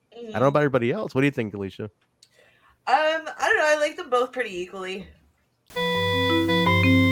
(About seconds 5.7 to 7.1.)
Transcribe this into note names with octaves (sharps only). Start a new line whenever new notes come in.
F3 B4
G2
C4
E4
F3 B4
G2 C5
C4 C5